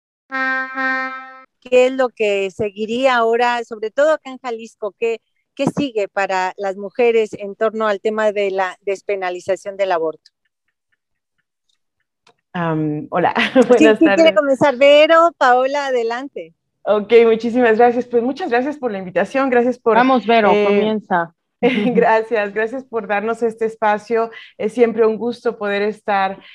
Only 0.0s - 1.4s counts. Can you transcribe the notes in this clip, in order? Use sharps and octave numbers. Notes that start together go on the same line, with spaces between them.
C4
C4